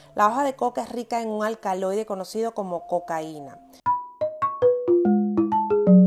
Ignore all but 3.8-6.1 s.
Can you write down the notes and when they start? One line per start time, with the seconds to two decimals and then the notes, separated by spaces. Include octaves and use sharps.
3.86 B5
4.21 D#5
4.42 C#6
4.62 B4
4.88 F4
5.05 G#3
5.37 E4
5.52 A5
5.70 G#4
5.87 F#3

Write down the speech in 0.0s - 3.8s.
La hoja de coca es rica en un alcaloide conocido como cocaína,